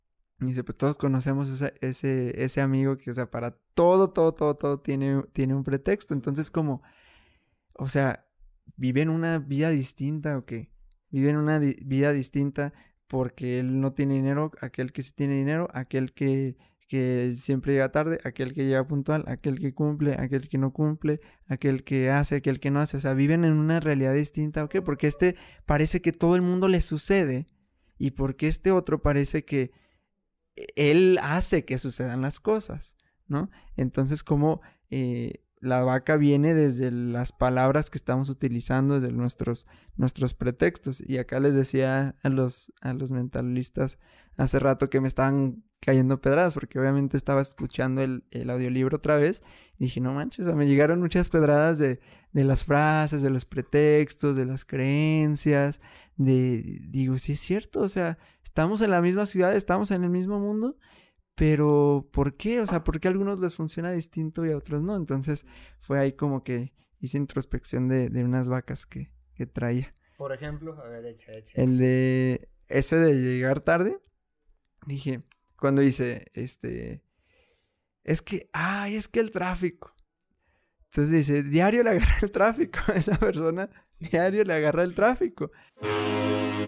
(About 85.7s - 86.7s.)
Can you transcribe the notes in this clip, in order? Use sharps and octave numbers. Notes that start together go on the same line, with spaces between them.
G#2 C4 E4 G#4